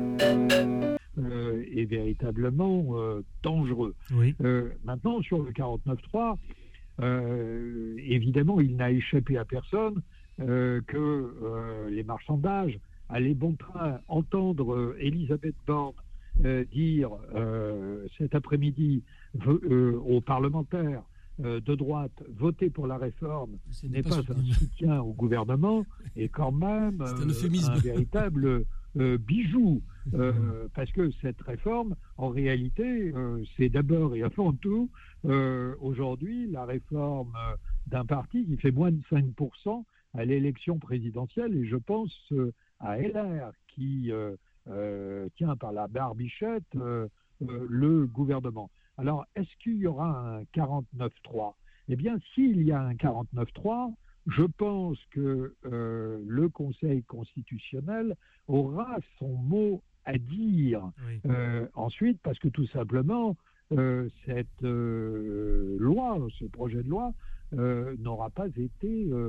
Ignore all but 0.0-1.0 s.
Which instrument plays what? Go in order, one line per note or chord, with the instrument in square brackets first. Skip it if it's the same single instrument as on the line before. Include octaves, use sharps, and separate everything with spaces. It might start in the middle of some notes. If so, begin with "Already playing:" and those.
Already playing: [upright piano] B2 G#3 B3
[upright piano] B2 G#3 B3 [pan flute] D5
[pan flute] C#5
[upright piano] D4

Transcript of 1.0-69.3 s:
euh, est véritablement euh, dangereux. Oui. Euh, maintenant, sur le 49.3, euh, évidemment, il n'a échappé à personne euh, que euh, les marchandages allaient bon train entendre euh, Elisabeth Borne euh, dire euh, cet après-midi euh, aux parlementaires euh, de droite voter pour la réforme Ce n'est pas pas un soutien au gouvernement et quand même un euh, un véritable euh, bijou. Euh, parce que cette réforme en réalité euh, c'est d'abord et avant tout euh, aujourd'hui la réforme euh, d'un parti qui fait moins de 5% à l'élection présidentielle et je pense euh, à LR qui euh, euh, tient par la barbichette euh, euh, le gouvernement. Alors, est-ce qu'il y aura un 49-3 Eh bien, s'il y a un 49-3, je pense que euh, le Conseil constitutionnel aura son mot à dire Oui. euh, ensuite, parce que tout simplement, euh, cette loi, ce projet de loi, n'aura pas été